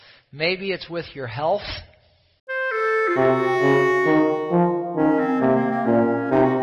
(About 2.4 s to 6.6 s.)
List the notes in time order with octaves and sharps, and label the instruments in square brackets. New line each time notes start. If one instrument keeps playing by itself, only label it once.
[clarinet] C5
A4
F4
[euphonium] C3 [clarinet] F#4
[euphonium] C#3
D#3
F3
[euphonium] D#3 [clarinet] C#4
[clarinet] C4
[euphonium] C3 [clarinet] A#3
[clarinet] A#3
A#3
[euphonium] A#2 [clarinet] C#4
[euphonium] C3 [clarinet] D#4
[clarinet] F#4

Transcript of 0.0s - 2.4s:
Maybe it's with your health.